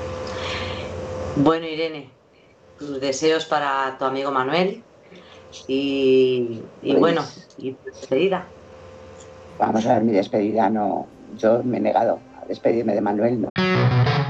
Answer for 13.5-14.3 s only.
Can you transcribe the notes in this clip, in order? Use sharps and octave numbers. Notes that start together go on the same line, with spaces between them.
F#3
B2
B2
C#3 A4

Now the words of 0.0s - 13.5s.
Bueno, Irene, tus deseos para tu amigo Manuel y, y pues bueno, y tu despedida. Vamos a ver, mi despedida no, yo me he negado a despedirme de Manuel, no